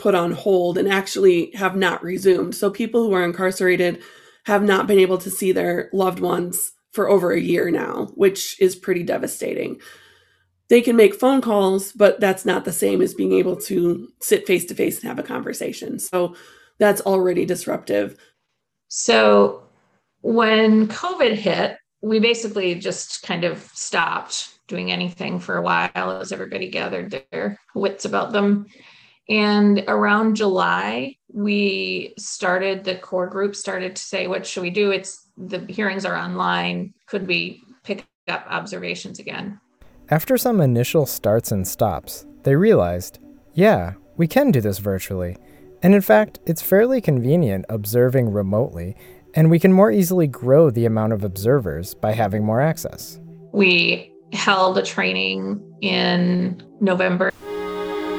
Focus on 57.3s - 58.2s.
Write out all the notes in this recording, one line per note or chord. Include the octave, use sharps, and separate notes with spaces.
F#3 D#4 G#4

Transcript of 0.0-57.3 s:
put on hold and actually have not resumed. So people who are incarcerated have not been able to see their loved ones for over a year now, which is pretty devastating. They can make phone calls, but that's not the same as being able to sit face to face and have a conversation. So that's already disruptive. So when COVID hit, we basically just kind of stopped doing anything for a while as everybody gathered their wits about them. And around July, we started the core group started to say, what should we do? It's the hearings are online. Could we pick up observations again? After some initial starts and stops, they realized, yeah, we can do this virtually. And in fact, it's fairly convenient observing remotely, and we can more easily grow the amount of observers by having more access. We held a training in November